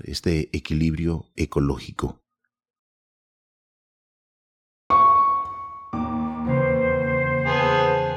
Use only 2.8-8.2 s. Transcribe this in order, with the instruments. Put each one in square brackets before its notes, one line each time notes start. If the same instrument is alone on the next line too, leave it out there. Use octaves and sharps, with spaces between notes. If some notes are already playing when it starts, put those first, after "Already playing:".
[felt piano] C#6
[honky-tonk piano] D#2 D6
[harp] E2 C#3 C#4 [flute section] C5
[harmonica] B3 G#4 [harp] A5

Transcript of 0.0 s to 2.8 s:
este equilibrio ecológico.